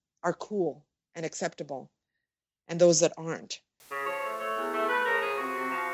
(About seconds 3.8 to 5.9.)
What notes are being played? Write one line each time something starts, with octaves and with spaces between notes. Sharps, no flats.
C#3
F3 C#5
A3
A3 C#5
E2
A3
A3 B4
C#3 A#4
F3 G#4
C3 F#4
C3
F3